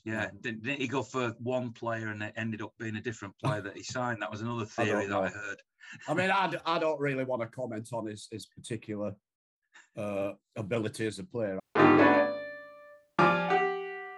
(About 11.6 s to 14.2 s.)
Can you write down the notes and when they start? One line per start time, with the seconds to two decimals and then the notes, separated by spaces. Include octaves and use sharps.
11.75 G#2 D3 D#3 D#4 F4 G4
11.97 A3 C#4 D4 F#4 B4
12.14 D5
13.19 F3 G3 F4 G#5 D6
13.48 G4 F#5